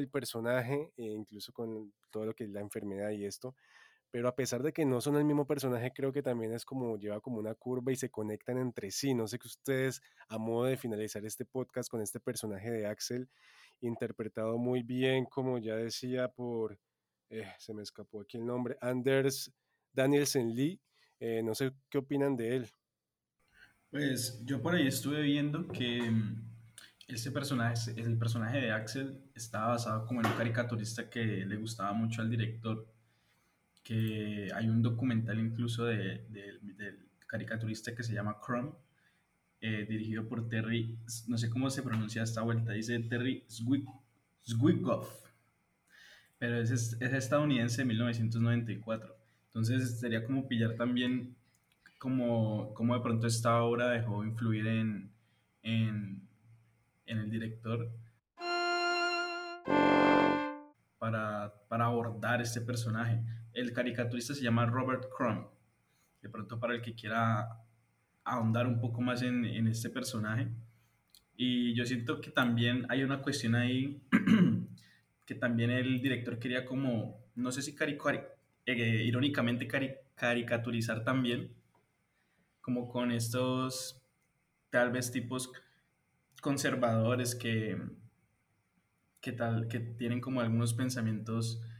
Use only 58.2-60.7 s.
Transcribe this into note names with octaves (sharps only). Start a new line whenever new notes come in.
F4 F6
F#1 D4 C5